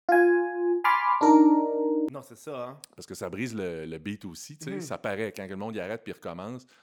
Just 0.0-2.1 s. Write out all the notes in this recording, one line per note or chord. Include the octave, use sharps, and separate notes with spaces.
F4 G#5
G#5 B5 C6 D6 F6 A6
D4 D#4 A#4